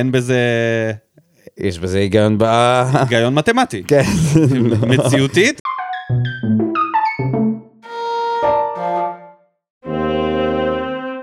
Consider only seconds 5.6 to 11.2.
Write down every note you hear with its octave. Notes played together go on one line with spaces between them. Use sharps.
C6
F#5
G#6
B2
G6
A2
E4
D#6
A5
C#7
C3
A3
A#4
D5 A5
F3
D#2 C4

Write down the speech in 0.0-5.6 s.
אין בזה יש בזה היגיון ב... היגיון מתמטי. כן. מציאותית,